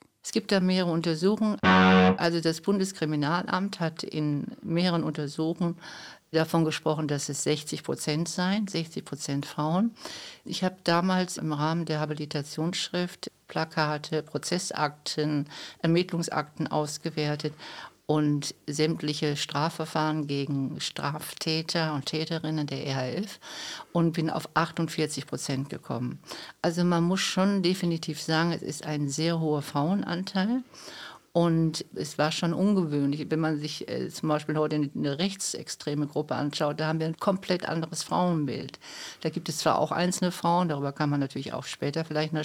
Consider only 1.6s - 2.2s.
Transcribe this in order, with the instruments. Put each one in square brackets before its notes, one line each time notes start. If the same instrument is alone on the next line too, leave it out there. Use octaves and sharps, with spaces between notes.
[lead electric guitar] F#2